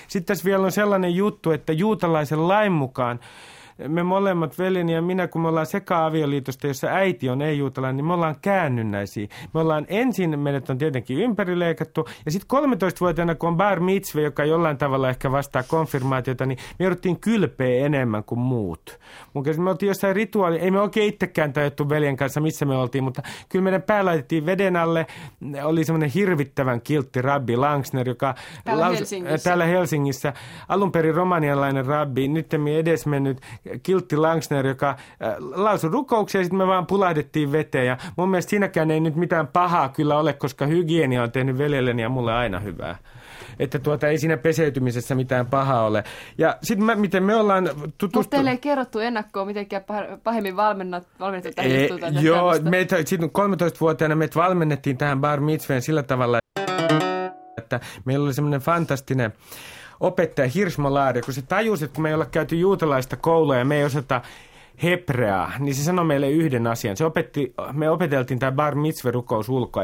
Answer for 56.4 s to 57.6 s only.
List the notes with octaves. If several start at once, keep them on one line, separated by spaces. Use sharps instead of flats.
G3
F#3
E3
D#3
F#3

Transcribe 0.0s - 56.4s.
Sitten tässä vielä on sellainen juttu, että juutalaisen lain mukaan me molemmat veljeni ja minä, kun me ollaan seka-avioliitosta, jossa äiti on ei-juutalainen, niin me ollaan käännynnäisiä. Me ollaan ensin, meidät on tietenkin ympärileikattu, ja sitten 13-vuotiaana, kun on bar mitzve, joka jollain tavalla ehkä vastaa konfirmaatiota, niin me jouduttiin kylpeä enemmän kuin muut. Mun me oltiin jossain rituaali, ei me oikein itsekään tajuttu veljen kanssa, missä me oltiin, mutta kyllä meidän pää laitettiin veden alle. Oli semmoinen hirvittävän kiltti rabbi Langsner, joka täällä, laus, Helsingissä. täällä Helsingissä, alun perin romanialainen rabbi, nyt edesmennyt kiltti Langsner, joka äh, lausui rukouksia ja sitten me vaan pulahdettiin veteen. Ja mun mielestä siinäkään ei nyt mitään pahaa kyllä ole, koska hygienia on tehnyt veljelleni ja mulle aina hyvää että tuota, ei siinä peseytymisessä mitään pahaa ole. Ja sitten miten me ollaan tutustu... Mutta teille ei kerrottu ennakkoon mitenkään pahemmin valmennat, valmennettu tähän e, Joo, meitä, 13-vuotiaana meitä valmennettiin tähän bar mitzveen sillä tavalla,